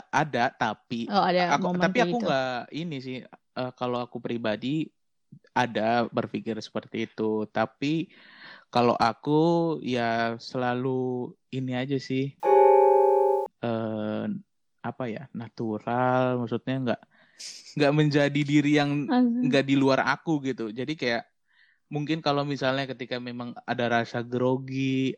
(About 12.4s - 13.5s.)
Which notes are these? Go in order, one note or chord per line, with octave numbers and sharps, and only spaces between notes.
G4 G#4 C5 C#5 G#5 A5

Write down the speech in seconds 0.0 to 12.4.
ada tapi Oh ada aku tapi aku gitu. nggak ini sih eh, kalau aku pribadi ada berpikir seperti itu tapi kalau aku ya selalu ini aja sih